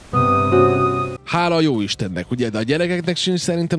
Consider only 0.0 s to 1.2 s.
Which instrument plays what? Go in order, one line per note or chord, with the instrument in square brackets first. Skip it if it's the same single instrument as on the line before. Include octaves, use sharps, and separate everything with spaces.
[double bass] G2 C3 [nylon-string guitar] B3 [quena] D#6
[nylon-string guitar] C#4 F#4 C5